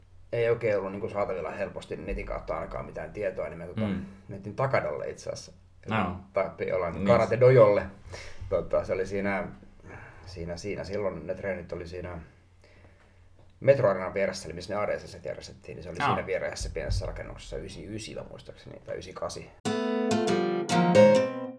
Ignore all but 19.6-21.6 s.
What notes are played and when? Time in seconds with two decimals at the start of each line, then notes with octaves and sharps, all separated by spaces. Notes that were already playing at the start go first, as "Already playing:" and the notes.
19.65 A3 B3
20.11 A3 F4
20.27 D3 F3 G3
20.69 D#3 F3 F#3 G#3 A#3 C#4
20.95 A#2 D#3 G#3 C5 C#5 A#5
21.15 B2 C4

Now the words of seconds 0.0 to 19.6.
ei oikein ollut niin kuin saatavilla helposti netin kautta ainakaan mitään tietoa, niin me tota, Mm. mentiin Takadalle itse asiassa. No. Tappi olla Niin. Karate Dojolle. Tota, se oli siinä, siinä, siinä, silloin ne treenit oli siinä metroarenan vieressä, eli missä ne ADCC järjestettiin, niin se oli Joo. siinä vieressä pienessä rakennuksessa 99 muistaakseni, tai 98